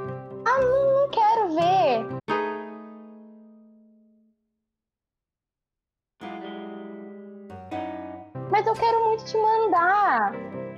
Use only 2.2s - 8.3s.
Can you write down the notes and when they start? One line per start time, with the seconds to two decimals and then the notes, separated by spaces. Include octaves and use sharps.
2.28 A3 D#4 G#4 B4
6.21 F#3 G#3 E4 F4
6.41 G3 G#3
7.50 F#2
7.71 F#2 C#4 D#4 E4 F#5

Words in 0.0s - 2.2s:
ah, não, não quero ver.